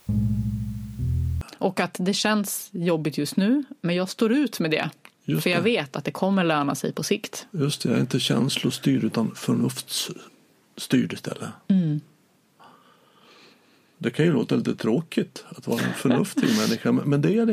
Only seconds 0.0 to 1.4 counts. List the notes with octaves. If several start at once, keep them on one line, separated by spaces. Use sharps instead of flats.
B1 A2 G#3
E1 E2 B2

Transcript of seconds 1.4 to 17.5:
Och att det känns jobbigt just nu men jag står ut med det. Just för jag det. vet att det kommer löna sig på sikt. Just det, jag är inte känslostyrd utan förnuftsstyrd istället. Mm. Det kan ju låta lite tråkigt att vara en förnuftig människa men det är det